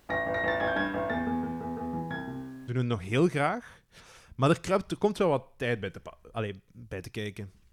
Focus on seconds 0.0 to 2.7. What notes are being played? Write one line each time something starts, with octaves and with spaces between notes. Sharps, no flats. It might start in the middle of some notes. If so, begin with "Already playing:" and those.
A1 A#6
A1
A#6
A1 A6
A1 G#6
G6
G2 G#6
A1
E2 A6
E2
E2
E2
E2
E3
C2 G#6
C3